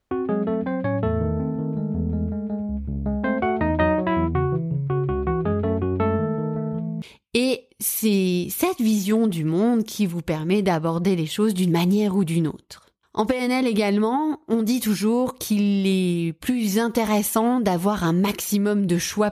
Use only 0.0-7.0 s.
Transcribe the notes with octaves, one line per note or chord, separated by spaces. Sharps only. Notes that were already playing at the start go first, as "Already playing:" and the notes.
C4 F#4
F#3 G#3 G#4
A3 C4 A4
F#3 C4 C5
A2 C#4 C#5
E2 A3 A4
D#3
C4
D#3
G#3
E2
G#3
G#3
G#3
C#2
C#2
G#3
A3 C4 C5
A3 F#4 F#5
E2 D#4 D#5
F#3 D#4 D#5
F#3
E4
E2
C#3 F#4
E3
C#3
C#3 F#4
C#2 F#4
E3 F#4
F#2 G#3 G#4
F#2 A3 A4
F#2 F#4
G#3 A3 A4
D#3
D#3
A3
E3